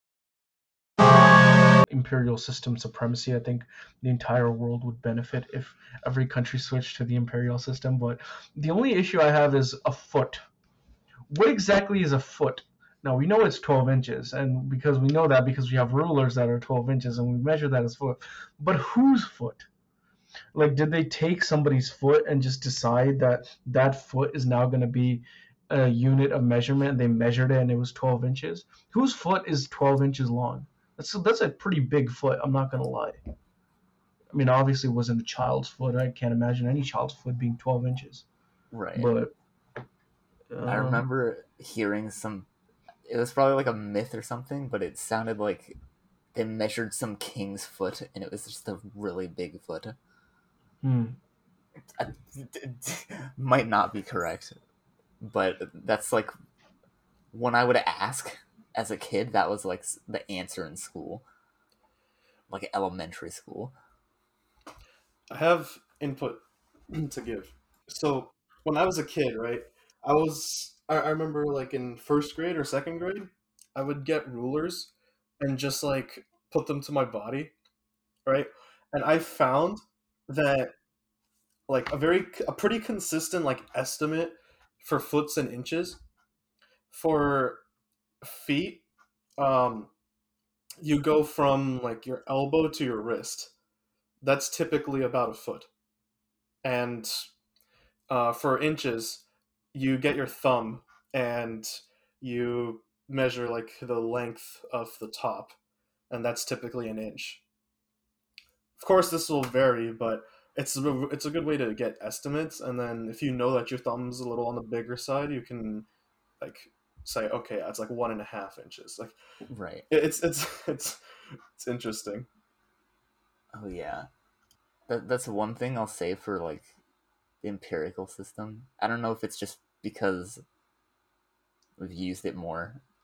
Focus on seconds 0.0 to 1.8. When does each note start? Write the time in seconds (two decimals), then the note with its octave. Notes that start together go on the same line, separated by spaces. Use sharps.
0.99 C3 F3 G#3 A3 G4 G#4
1.15 C#5 C#6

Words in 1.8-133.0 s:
imperial system supremacy, I think the entire world would benefit if every country switched to the imperial system. But the only issue I have is a foot. What exactly is a foot? Now we know it's 12 inches, and because we know that because we have rulers that are 12 inches and we measure that as foot. But whose foot? Like, did they take somebody's foot and just decide that that foot is now going to be a unit of measurement. They measured it and it was 12 inches. Whose foot is 12 inches long? That's that's a pretty big foot. I'm not gonna lie. I mean, obviously, it wasn't a child's foot. I can't imagine any child's foot being 12 inches. Right. But um, I remember hearing some. It was probably like a myth or something, but it sounded like they measured some king's foot, and it was just a really big foot. Hmm. I, might not be correct, but that's like when I would ask as a kid, that was like the answer in school, like elementary school. I have input to give. So when I was a kid, right, I was I, I remember like in first grade or second grade, I would get rulers and just like put them to my body, right, and I found that like a very a pretty consistent like estimate for foots and inches. For feet, um, you go from like your elbow to your wrist. That's typically about a foot. And uh, for inches, you get your thumb and you measure like the length of the top, and that's typically an inch. Of course, this will vary, but it's a, it's a good way to get estimates and then if you know that your thumb's a little on the bigger side you can like say okay that's like one and a half inches. Like right. it's it's it's it's interesting. Oh yeah. That, that's one thing i'll say for like the empirical system. I don't know if it's just because we've used it more